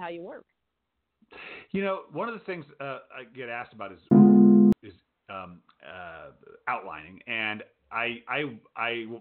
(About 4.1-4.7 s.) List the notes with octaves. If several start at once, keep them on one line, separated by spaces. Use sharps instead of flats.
D3 G#3 B3 F4